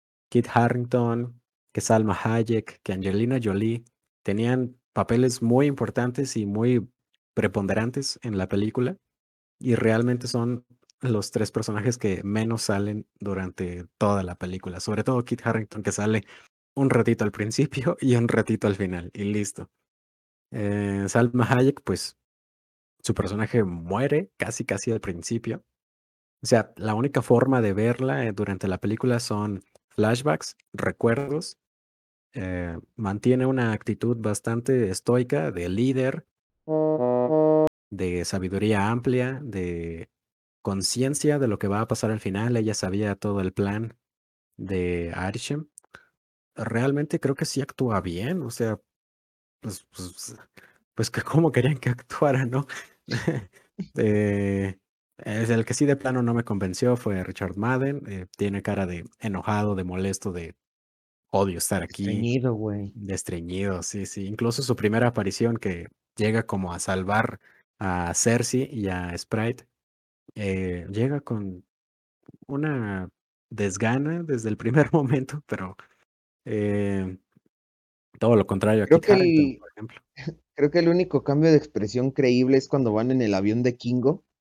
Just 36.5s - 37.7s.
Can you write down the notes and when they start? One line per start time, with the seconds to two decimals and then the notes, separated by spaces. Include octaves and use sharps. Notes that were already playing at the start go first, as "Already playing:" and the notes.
36.69 D#3
36.98 B2
37.29 D#3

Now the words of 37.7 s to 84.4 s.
de sabiduría amplia, de conciencia de lo que va a pasar al final. Ella sabía todo el plan de Arishem. Realmente creo que sí actúa bien. O sea, pues, pues, pues que cómo querían que actuara, ¿no? eh, el que sí de plano no me convenció fue Richard Madden. Eh, tiene cara de enojado, de molesto, de odio estar aquí. Estreñido, güey. De estreñido, sí, sí. Incluso su primera aparición que llega como a salvar a Cersei y a Sprite eh, llega con una desgana desde el primer momento, pero eh, todo lo contrario creo que el, por ejemplo. Creo que el único cambio de expresión creíble es cuando van en el avión de Kingo,